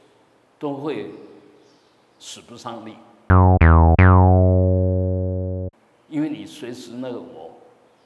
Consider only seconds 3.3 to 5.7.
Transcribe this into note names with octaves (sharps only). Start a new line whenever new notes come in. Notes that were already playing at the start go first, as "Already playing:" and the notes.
Already playing: F#2
E2
F#2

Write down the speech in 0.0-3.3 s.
都会使不上力，